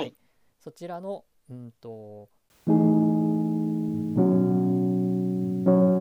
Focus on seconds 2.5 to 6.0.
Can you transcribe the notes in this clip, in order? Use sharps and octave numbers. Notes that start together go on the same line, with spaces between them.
E3 A3 D#4 G#4
B2 F#3 C#4 F#4
F#3 C#4 F#4 C#5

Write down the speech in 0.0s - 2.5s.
はいそちらのうんと